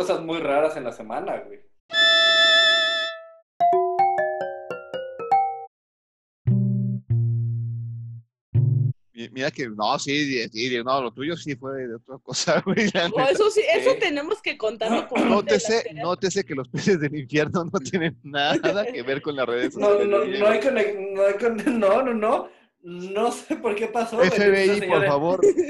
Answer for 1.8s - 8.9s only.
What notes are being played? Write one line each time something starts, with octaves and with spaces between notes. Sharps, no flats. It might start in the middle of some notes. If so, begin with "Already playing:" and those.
E5 A6
F5
F#4
G5
D#5
C#5
B4
C5
A#4
G5
B2 G3
A#2
A#2 C#3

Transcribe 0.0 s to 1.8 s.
cosas muy raras en la semana, güey.